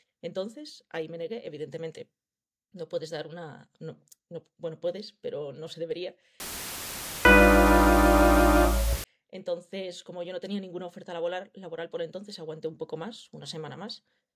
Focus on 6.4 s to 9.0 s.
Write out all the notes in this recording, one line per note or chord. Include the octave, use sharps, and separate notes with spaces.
A1 G3 D4 D#4 F4 B4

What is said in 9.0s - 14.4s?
Entonces, como yo no tenía ninguna oferta laboral, laboral por entonces, aguanté un poco más, una semana más.